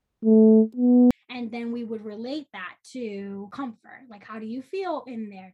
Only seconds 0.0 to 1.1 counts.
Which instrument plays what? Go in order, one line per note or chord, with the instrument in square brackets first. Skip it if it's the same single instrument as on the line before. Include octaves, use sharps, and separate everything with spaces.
[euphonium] A3
B3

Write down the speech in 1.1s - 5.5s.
And then we would relate that to comfort. Like, how do you feel in there?